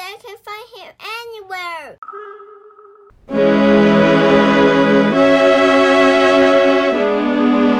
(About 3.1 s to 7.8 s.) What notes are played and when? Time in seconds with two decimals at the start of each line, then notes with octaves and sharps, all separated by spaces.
3.32 E3 G#3 C#4 G#4 B4
5.14 C#4 F#4 C#5 E5
6.96 G#3 B3 D4 G#4